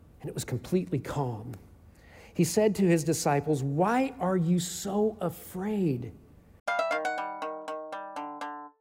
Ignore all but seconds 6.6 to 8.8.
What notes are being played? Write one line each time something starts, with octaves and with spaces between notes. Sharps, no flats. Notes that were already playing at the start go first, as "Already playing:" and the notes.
G3 F5
E5
D#3 F5
F#5
G3
D#3
D#3
G3
D3
D3